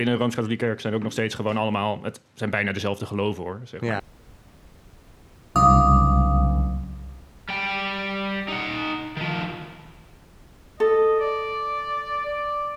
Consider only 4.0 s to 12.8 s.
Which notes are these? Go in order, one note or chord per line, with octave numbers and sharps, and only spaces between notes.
C2 C#3 F#3 D4 F5 D6 D#6
G3 G5
D#4 F#5
D#3 F3
A4 D#5
D5
D5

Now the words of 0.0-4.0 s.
Binnen de Rooms-Katholieke kerk zijn ook nog steeds gewoon allemaal, het zijn bijna dezelfde geloven hoor. Zeg maar.